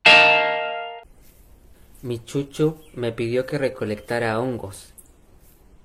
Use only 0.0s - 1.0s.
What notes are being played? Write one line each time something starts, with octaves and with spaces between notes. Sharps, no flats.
A#4 D#5 F5 A5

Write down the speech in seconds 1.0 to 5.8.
Mi chucho me pidió que recolectara hongos.